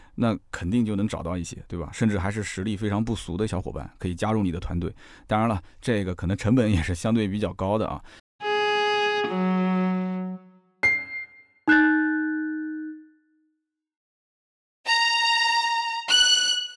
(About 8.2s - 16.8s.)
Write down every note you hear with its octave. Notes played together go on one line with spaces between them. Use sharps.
G#4
F#3
C7
D#4 F#6 G6 A6
A#5
F#6